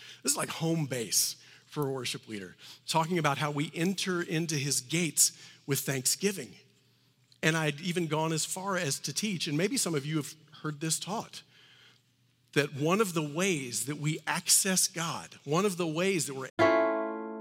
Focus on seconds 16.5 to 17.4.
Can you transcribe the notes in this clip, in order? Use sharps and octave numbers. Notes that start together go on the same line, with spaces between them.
A3 C#4 E4 F4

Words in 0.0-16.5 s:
this is like home base for a worship leader, talking about how we enter into his gates with thanksgiving. And I'd even gone as far as to teach, and maybe some of you have heard this taught, that one of the ways that we access God, one of the ways that we're